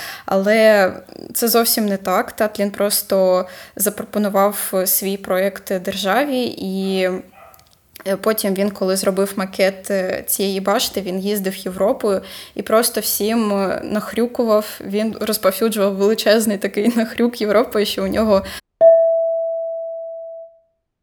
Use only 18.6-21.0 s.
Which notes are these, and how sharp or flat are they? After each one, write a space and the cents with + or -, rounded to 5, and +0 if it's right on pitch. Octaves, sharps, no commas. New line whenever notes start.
E5 +0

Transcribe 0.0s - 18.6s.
але це зовсім не так. Татлін просто запропонував свій проєкт державі, і потім він, коли зробив макет е, цієї башти, він їздив Європою і просто всім е, нахрюкував. Він розповсюджував величезний такий нахрюк Європою, що у нього